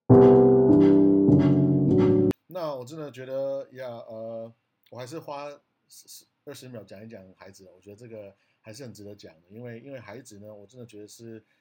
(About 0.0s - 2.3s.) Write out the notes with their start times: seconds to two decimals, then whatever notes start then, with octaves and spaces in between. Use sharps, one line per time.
0.09 C2 C3 G3 B3
0.68 G2 E3 G3
1.27 F#1 F#2 D3
1.87 A1 G2 F#3